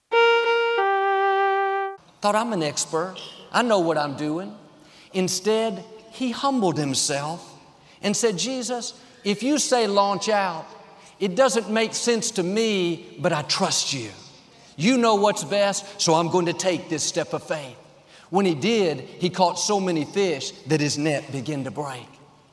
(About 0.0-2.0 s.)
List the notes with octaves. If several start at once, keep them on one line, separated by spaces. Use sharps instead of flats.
A#4
A#4
G4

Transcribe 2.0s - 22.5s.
Thought I'm an expert. I know what I'm doing. Instead, he humbled himself and said, Jesus, if you say launch out, it doesn't make sense to me, but I trust you. You know what's best, so I'm going to take this step of faith. When he did, he caught so many fish that his net began to break.